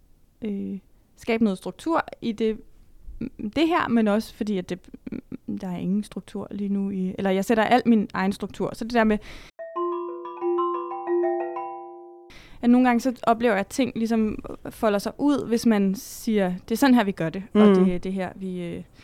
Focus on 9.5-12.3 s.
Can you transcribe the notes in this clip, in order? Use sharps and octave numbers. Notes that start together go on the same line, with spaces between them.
E5
F4 A5 C6
B5 D6
B4
B5 D6
A5
F4 G5 B5
C6 E6
B4 B5 D6
G5 B5
F4 F5 A5
E5 G5
B4 F5 A5
G5 B5